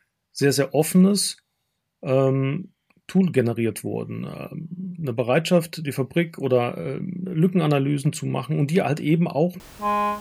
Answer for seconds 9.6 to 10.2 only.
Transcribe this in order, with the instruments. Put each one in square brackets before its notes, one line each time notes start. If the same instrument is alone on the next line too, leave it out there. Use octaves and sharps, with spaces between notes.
[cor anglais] G#3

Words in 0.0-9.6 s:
sehr, sehr offenes ähm, Tool generiert worden. Ähm, eine Bereitschaft, die Fabrik oder äh, Lückenanalysen zu machen und die halt eben auch